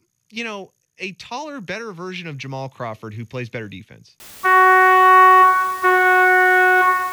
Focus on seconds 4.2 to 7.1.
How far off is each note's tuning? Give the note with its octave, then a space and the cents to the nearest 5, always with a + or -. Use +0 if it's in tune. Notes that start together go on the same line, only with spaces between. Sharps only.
F#4 +10
F#4 -10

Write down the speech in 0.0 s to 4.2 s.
you know, a taller, better version of Jamal Crawford who plays better defense.